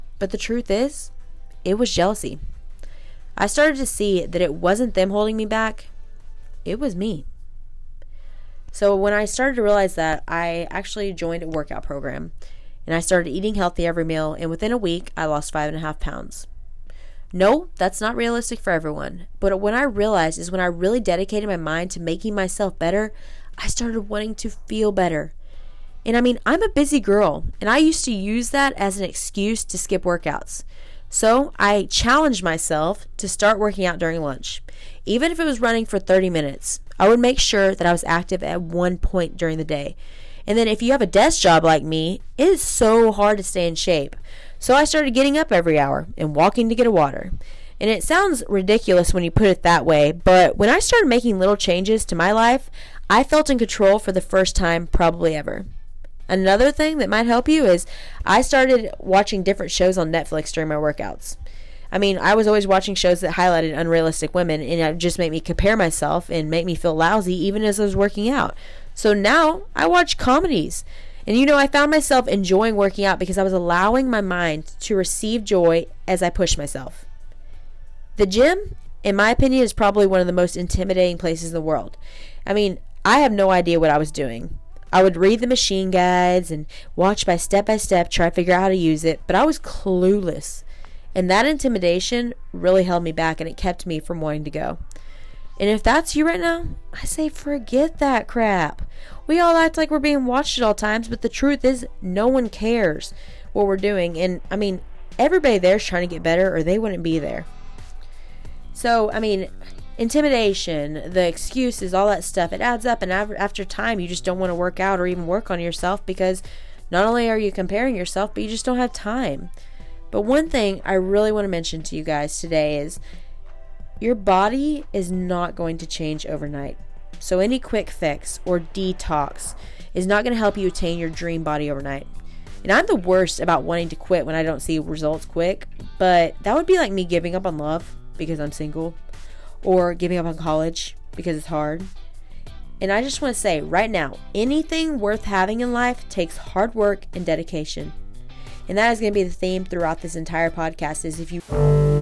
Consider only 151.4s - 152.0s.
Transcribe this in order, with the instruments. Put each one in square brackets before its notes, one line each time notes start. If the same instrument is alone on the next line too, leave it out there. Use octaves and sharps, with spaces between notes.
[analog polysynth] G1 [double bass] D3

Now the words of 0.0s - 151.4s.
But the truth is, it was jealousy. I started to see that it wasn't them holding me back, it was me. So when I started to realize that, I actually joined a workout program and I started eating healthy every meal, and within a week, I lost five and a half pounds. No, that's not realistic for everyone. But what I realized is when I really dedicated my mind to making myself better, I started wanting to feel better. And I mean, I'm a busy girl, and I used to use that as an excuse to skip workouts. So I challenged myself to start working out during lunch. Even if it was running for 30 minutes, I would make sure that I was active at one point during the day. And then if you have a desk job like me, it is so hard to stay in shape. So I started getting up every hour and walking to get a water. And it sounds ridiculous when you put it that way, but when I started making little changes to my life, I felt in control for the first time probably ever. Another thing that might help you is I started watching different shows on Netflix during my workouts. I mean, I was always watching shows that highlighted unrealistic women, and it just made me compare myself and make me feel lousy even as I was working out. So now I watch comedies. And you know, I found myself enjoying working out because I was allowing my mind to receive joy as I pushed myself. The gym, in my opinion, is probably one of the most intimidating places in the world. I mean, I have no idea what I was doing. I would read the machine guides and watch by step by step, try to figure out how to use it, but I was clueless. And that intimidation really held me back and it kept me from wanting to go. And if that's you right now, I say forget that crap. We all act like we're being watched at all times, but the truth is, no one cares. what we're doing. And I mean, everybody there's trying to get better or they wouldn't be there. So, I mean, intimidation, the excuses, all that stuff, it adds up. And after time, you just don't want to work out or even work on yourself because not only are you comparing yourself, but you just don't have time. But one thing I really want to mention to you guys today is your body is not going to change overnight. So, any quick fix or detox is not going to help you attain your dream body overnight. And I'm the worst about wanting to quit when I don't see results quick, but that would be like me giving up on love because I'm single or giving up on college because it's hard. And I just want to say right now, anything worth having in life takes hard work and dedication. And that is going to be the theme throughout this entire podcast is if you